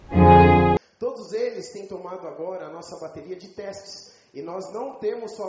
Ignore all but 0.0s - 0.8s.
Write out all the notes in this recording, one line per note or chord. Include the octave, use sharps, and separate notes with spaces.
F2 D3 F3 G#4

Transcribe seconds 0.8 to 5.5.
Todos eles têm tomado agora a nossa bateria de testes e nós não temos só